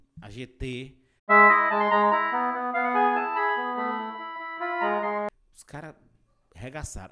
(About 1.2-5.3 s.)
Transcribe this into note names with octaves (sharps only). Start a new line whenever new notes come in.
G#3 E5
E4 D#5
G#3 A5
C6
G#3 A#5
E4 A#5
B3
B3
B3 F5
F#5
G#4 G#5
E4 A5
G#4 B5
B3
A3 B5
E4
E4
E4
F4 B5
G#3 A#5
G#3 C6